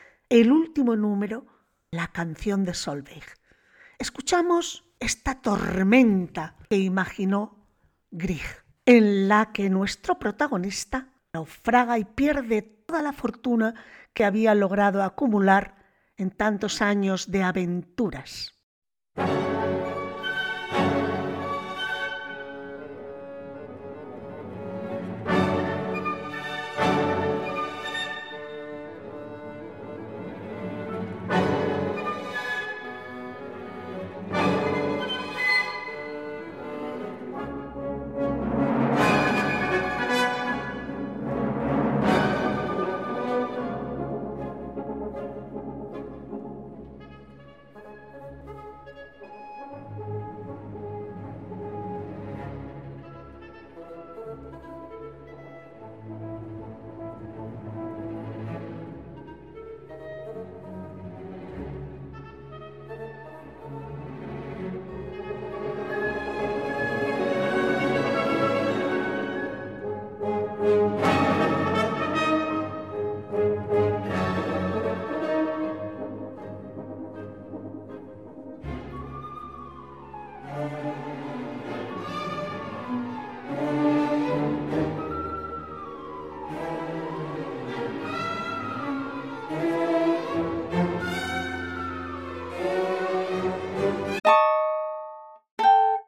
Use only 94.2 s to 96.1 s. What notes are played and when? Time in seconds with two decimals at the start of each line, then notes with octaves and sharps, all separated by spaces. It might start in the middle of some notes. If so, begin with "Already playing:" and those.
94.25 D#5 A5 C#6
95.59 A4 G5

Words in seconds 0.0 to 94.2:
el último número, la canción de Solveig. Escuchamos esta tormenta que imaginó Grieg en la que nuestro protagonista naufraga y pierde toda la fortuna que había logrado acumular en tantos años de aventuras.